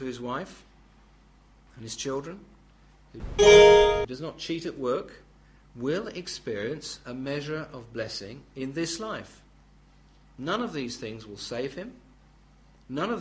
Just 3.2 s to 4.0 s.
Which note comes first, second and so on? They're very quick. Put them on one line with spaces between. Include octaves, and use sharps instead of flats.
G#4 D#5 A#4 F5